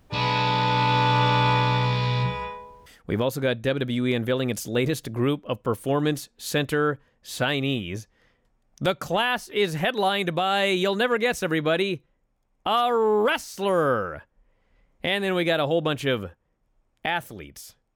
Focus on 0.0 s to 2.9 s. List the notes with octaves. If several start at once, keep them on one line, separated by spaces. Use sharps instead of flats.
B1 G#3 D4 F#4 B4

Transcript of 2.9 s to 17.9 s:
We've also got WWE unveiling its latest group of performance center signees. The class is headlined by, you'll never guess, everybody, a wrestler. And then we got a whole bunch of athletes